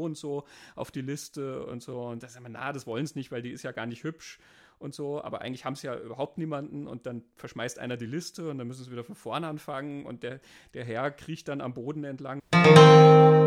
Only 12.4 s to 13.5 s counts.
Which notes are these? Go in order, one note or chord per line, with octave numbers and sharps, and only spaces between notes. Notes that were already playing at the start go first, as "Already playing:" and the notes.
F3
D#3
C4